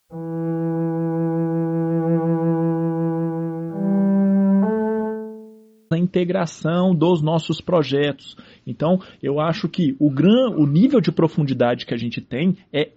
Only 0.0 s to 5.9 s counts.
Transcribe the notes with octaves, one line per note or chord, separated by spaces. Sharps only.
E3
G3
A3